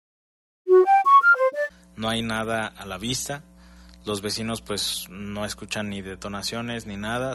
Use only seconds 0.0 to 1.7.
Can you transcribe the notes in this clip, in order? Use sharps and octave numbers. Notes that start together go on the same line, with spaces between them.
F#4
G5
C#6
F6
C5
D5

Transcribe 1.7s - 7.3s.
no hay nada a la vista los vecinos pues no escuchan ni detonaciones ni nada,